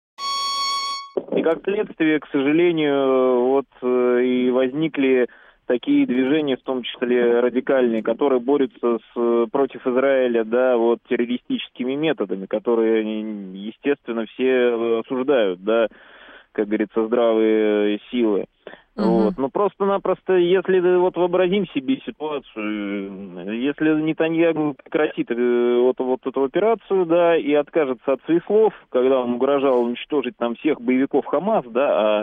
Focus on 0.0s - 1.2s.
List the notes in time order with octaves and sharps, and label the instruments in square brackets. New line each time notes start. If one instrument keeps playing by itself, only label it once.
[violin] C#6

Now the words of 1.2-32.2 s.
и как следствие, к сожалению, вот э, и возникли такие движения, в том числе радикальные, которые борются с, против Израиля, да, вот террористическими методами, которые, естественно, все осуждают, да, как говорится, здравые силы. Uh-huh. Вот. Но просто-напросто, если вот вообразим себе ситуацию, если Нетаньягу прекратит э, вот, вот эту операцию, да, и откажется от своих слов, когда он угрожал уничтожить там всех боевиков Хамас, да,